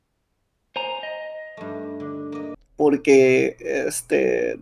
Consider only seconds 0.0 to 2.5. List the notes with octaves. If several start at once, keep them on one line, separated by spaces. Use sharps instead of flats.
C5 G#5 A#5
D#5
G2 A3
D3
A#3 D#5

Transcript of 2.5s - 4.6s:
Porque este.